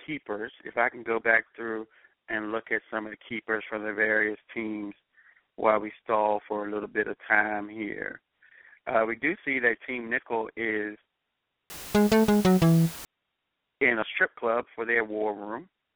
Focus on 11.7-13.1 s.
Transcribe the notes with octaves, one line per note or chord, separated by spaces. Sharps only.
G#3
A3
G#3
F#3
E3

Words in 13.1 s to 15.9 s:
in a strip club for their war room.